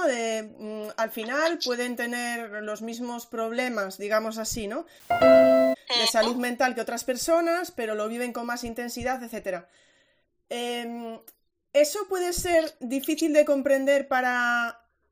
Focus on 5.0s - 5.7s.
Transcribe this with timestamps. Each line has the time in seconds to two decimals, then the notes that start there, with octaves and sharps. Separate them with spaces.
5.10 F5
5.21 C4 E5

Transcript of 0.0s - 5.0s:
De mm, al final pueden tener los mismos problemas, digamos así, ¿no?